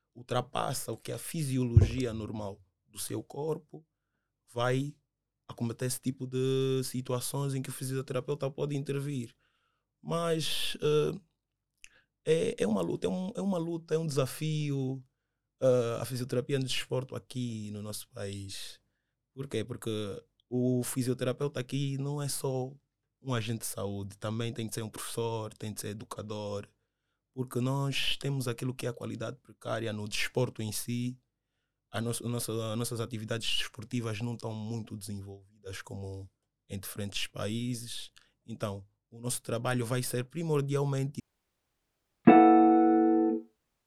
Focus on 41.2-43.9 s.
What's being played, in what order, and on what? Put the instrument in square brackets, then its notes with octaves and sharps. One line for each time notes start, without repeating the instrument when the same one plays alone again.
[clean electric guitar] A#3 E4 A4 B4 F#5